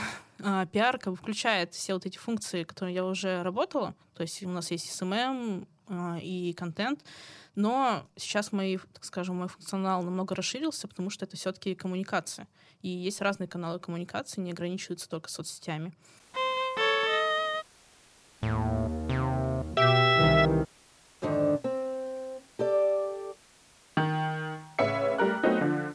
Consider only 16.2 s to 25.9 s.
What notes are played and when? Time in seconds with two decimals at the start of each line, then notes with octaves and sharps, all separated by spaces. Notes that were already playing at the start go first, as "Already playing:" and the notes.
16.35 C5
16.77 A4 C#5
17.10 D#5
18.43 D#2 A2
19.09 C3
19.77 B2 G4 E5
20.15 C2 D#3 E3
21.22 F2 G#2 D3 D#3 D4
21.64 C4
22.59 G4 A4 D5
23.97 D#3
24.79 A1 C#3 C#4 B4 E5 C#7
25.18 G3 A3 A#4 F#6
25.43 F#3 A3 B3 C4 D#4
25.61 D3 F3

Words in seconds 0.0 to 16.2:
А, пиар включает все вот эти функции, которые я уже работала, то есть у нас есть SMM а, и контент, но сейчас мой, так скажем, мой функционал намного расширился, потому что это все-таки коммуникация. И есть разные каналы коммуникации, не ограничиваются только соцсетями.